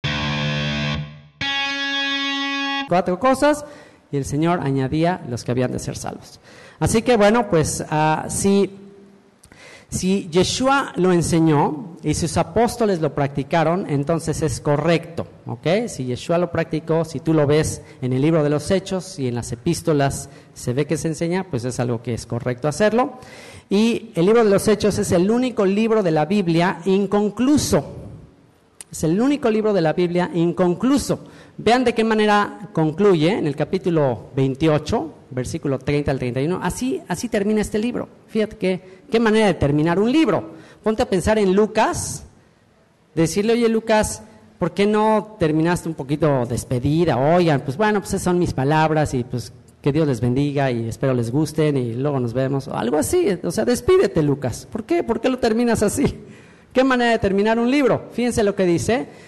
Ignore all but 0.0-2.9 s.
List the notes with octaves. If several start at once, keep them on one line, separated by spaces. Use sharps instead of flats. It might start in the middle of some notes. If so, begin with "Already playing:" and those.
D2
C#4